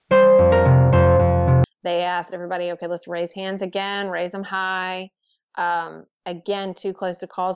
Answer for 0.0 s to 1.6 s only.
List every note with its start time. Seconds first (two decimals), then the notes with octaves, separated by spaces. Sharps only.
0.11 G3 C5
0.38 F2
0.52 A#4
0.65 C3
0.92 F2 C5
1.19 F2
1.47 C3